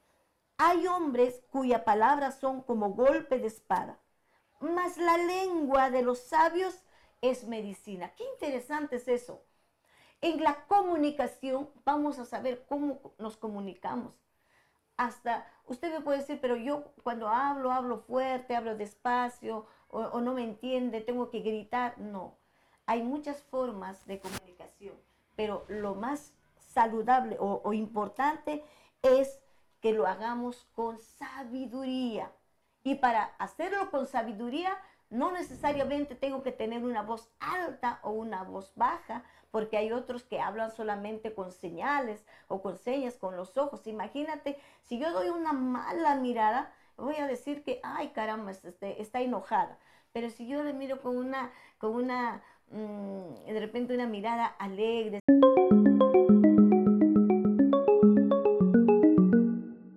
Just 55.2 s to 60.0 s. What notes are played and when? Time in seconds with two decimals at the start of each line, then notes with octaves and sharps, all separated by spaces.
55.28 C#4
55.43 C5
55.57 F#4
55.71 G#3
55.86 C#4
56.01 C5
56.14 F#4
56.29 G#3
56.44 D#4
56.58 G#3
56.72 F#4
56.87 G#3
57.01 D#4
57.16 G#3
57.30 F#4
57.45 G#3
57.59 C#4
57.73 C#5
57.88 G#4
58.03 G#3
58.17 C#4
58.31 C#5
58.45 G#4
58.61 F#3
58.74 A#3
58.88 G#4
59.03 D#4
59.18 F#3
59.33 A#3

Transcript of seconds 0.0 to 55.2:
hay hombres cuya palabras son como golpe de espada, mas la lengua de los sabios es medicina. Qué interesante es eso. En la comunicación vamos a saber cómo nos comunicamos. Hasta usted me puede decir, pero yo cuando hablo, hablo fuerte, hablo despacio o, no me entiende, tengo que gritar. No, hay muchas formas de comunicación, pero lo más saludable o, importante es que lo hagamos con sabiduría. Y para hacerlo con sabiduría, no necesariamente tengo que tener una voz alta o una voz baja, porque hay otros que hablan solamente con señales o con señas con los ojos. Imagínate, si yo doy una mala mirada, voy a decir que, ay caramba, este, está enojada. Pero si yo le miro con una, con una, mm, de repente una mirada alegre,